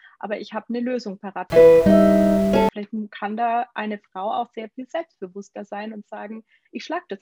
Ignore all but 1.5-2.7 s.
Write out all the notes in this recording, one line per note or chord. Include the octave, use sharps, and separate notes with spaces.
E3 B4
G3 D#4 E5
C#4 A4